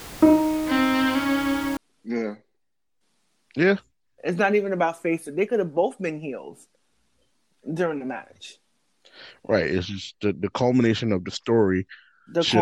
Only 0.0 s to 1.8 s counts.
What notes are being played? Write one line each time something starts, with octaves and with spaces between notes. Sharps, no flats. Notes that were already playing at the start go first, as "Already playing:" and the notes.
D#4
C4
C#4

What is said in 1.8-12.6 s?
yeah. yeah, It's not even about face. They could have both been heels during the match. right. It's just the, the culmination of the story, The Sure.